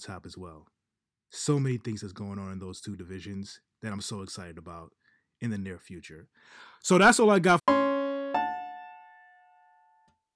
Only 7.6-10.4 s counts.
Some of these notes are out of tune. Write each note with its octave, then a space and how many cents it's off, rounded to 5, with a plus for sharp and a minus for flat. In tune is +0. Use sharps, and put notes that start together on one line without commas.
C#4 +0 C6 +0
F#5 -35 A5 +0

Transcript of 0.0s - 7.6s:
top as well so many things that's going on in those two divisions that I'm so excited about in the near future. So that's all I got